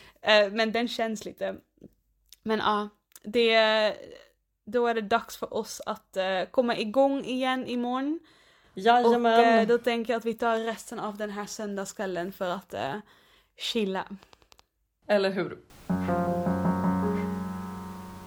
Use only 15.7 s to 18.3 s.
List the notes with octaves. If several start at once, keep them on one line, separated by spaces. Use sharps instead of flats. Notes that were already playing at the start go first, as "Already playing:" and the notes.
F#2
F3
F3
F#2
F#2
F#2
G#3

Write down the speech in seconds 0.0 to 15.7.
Eh, men den känns lite. Men ja, det, då är det dags för oss att eh, komma igång igen imorgon. Och jajamän. eh, då tänker jag att vi tar resten av den här söndagskvällen för att eh, chilla. Eller hur?